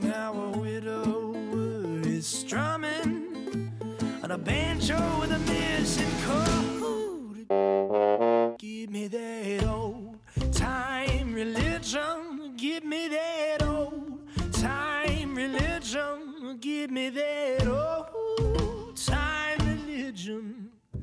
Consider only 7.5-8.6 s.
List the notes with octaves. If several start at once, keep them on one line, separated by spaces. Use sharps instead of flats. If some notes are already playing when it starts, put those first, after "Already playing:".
Already playing: G2
G#2
A#2